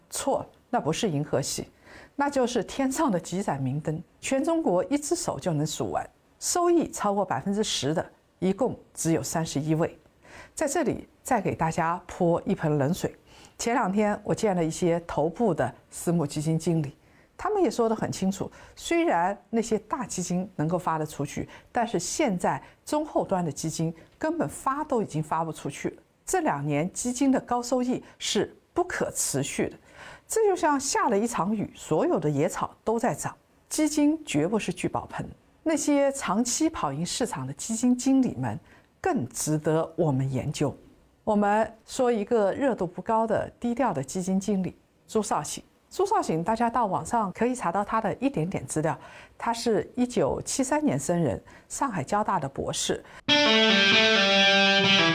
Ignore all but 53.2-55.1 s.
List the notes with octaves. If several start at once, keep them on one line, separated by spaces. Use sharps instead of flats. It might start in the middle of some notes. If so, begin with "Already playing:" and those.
D4
A3
G3
A3
G3
G3
E3